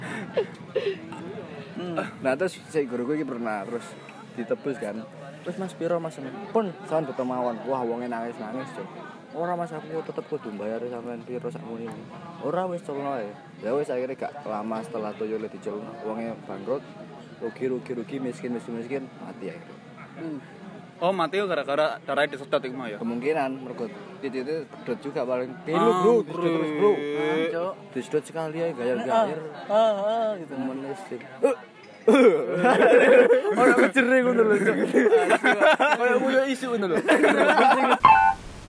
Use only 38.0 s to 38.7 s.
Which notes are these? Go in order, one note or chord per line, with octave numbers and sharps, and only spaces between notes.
G5 A5 C6 F#6